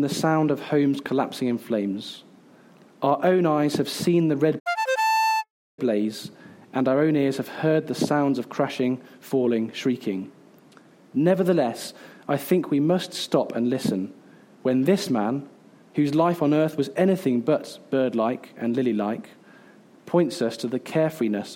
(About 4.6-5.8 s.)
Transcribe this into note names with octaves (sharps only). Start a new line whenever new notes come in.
F5
A5
C5
A5